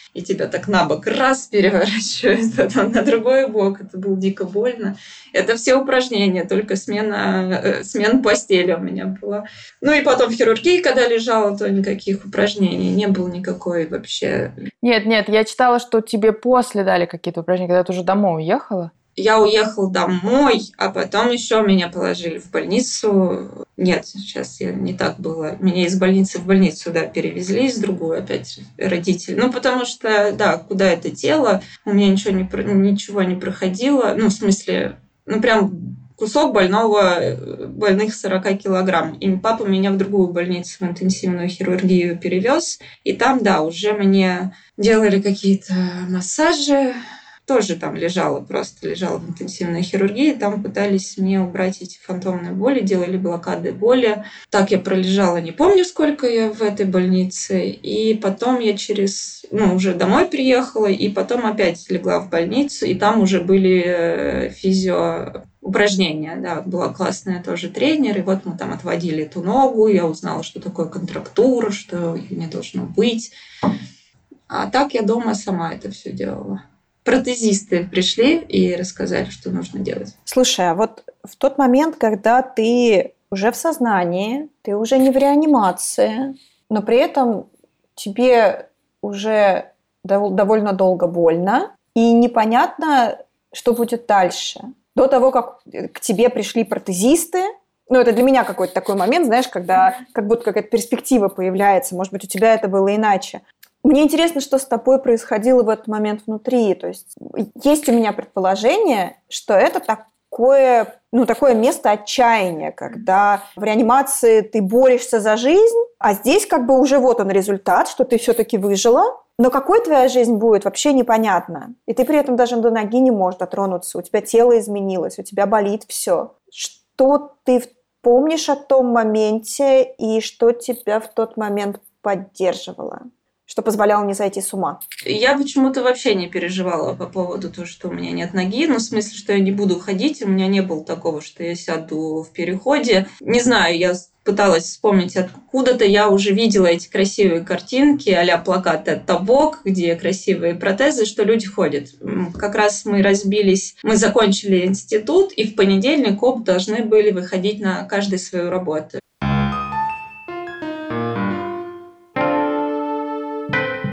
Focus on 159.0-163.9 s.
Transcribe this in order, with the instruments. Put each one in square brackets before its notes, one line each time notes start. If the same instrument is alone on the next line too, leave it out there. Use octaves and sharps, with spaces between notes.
[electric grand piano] C#2
D#6
A5
E7
F4
G#6
D#4
A#2
G2
F4
[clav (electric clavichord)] C4 F4 [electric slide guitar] D4 [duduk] A4
[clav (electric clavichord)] C4 B4 G5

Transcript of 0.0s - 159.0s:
И тебя так на бок раз переворачивают, потом на другой бок. Это было дико больно. Это все упражнения, только смена, э, смена постели у меня была. Ну и потом в хирургии, когда лежала, то никаких упражнений не было никакой вообще. Нет, нет, я читала, что тебе после дали какие-то упражнения, когда ты уже домой уехала. Я уехал домой, а потом еще меня положили в больницу. Нет, сейчас я не так было. Меня из больницы в больницу да, перевезли, из другую опять родители. Ну, потому что, да, куда это тело, у меня ничего не, ничего не проходило. Ну, в смысле, ну, прям кусок больного, больных 40 килограмм. И папа меня в другую больницу, в интенсивную хирургию перевез. И там, да, уже мне делали какие-то массажи, тоже там лежала, просто лежала в интенсивной хирургии. Там пытались мне убрать эти фантомные боли, делали блокады боли. Так я пролежала, не помню, сколько я в этой больнице. И потом я через, ну, уже домой приехала, и потом опять легла в больницу, и там уже были э, физио упражнения, да, была классная тоже тренер, и вот мы там отводили эту ногу, я узнала, что такое контрактура, что не должно быть. А так я дома сама это все делала. Протезисты пришли и рассказали, что нужно делать. Слушай, а вот в тот момент, когда ты уже в сознании, ты уже не в реанимации, но при этом тебе уже довольно долго больно, и непонятно, что будет дальше до того, как к тебе пришли протезисты, ну, это для меня какой-то такой момент, знаешь, когда как будто какая-то перспектива появляется. Может быть, у тебя это было иначе. Мне интересно, что с тобой происходило в этот момент внутри. То есть есть у меня предположение, что это такое, ну, такое место отчаяния, когда в реанимации ты борешься за жизнь, а здесь как бы уже вот он результат, что ты все-таки выжила, но какой твоя жизнь будет, вообще непонятно. И ты при этом даже до ноги не можешь дотронуться. У тебя тело изменилось, у тебя болит все. Что ты помнишь о том моменте и что тебя в тот момент поддерживало? Что позволяло не зайти с ума. Я почему-то вообще не переживала по поводу того, что у меня нет ноги. Ну, в смысле, что я не буду ходить. У меня не было такого, что я сяду в переходе. Не знаю, я пыталась вспомнить откуда-то, я уже видела эти красивые картинки а плакаты от Табок, где красивые протезы, что люди ходят. Как раз мы разбились, мы закончили институт, и в понедельник оба должны были выходить на каждую свою работу.